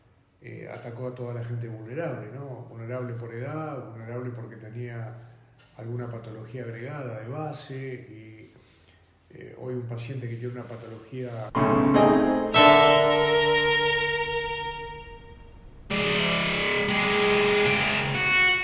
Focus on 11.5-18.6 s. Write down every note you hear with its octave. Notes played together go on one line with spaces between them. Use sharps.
B1 C#3 A3 C6
A3 C4 D#4 G#4 D#5 G#5
D3 A4 A#4 E5
G#3 D5
G#3 G4
C#3 G5
F#4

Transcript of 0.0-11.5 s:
eh, atacó a toda la gente vulnerable, ¿no? Vulnerable por edad, vulnerable porque tenía alguna patología agregada de base y hoy un paciente que tiene una patología